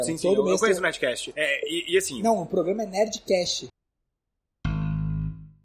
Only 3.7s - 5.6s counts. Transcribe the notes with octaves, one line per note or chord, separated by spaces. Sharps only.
G#1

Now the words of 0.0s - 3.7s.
Sim, sim, Todo eu, eu conheço o. Nerdcast. É, e, e assim... Não, o programa é Nerdcast.